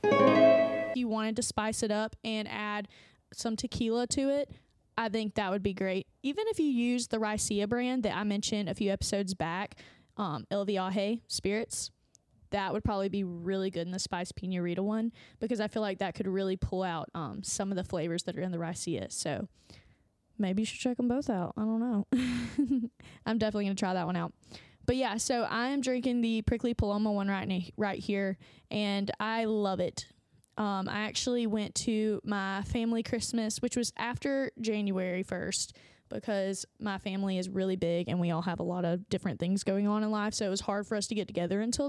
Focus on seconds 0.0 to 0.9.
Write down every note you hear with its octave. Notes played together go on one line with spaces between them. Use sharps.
G#4
C#5
C4
D#4
E5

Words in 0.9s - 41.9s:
you wanted to spice it up and add some tequila to it, I think that would be great. Even if you use the Raicilla brand that I mentioned a few episodes back, um, El Viaje spirits, that would probably be really good in the spice Piñarita one because I feel like that could really pull out um, some of the flavors that are in the Raicilla. So maybe you should check them both out. I don't know. I'm definitely going to try that one out. But yeah, so I am drinking the Prickly Paloma one right, right here, and I love it. Um, I actually went to my family Christmas, which was after January 1st because my family is really big and we all have a lot of different things going on in life. So it was hard for us to get together until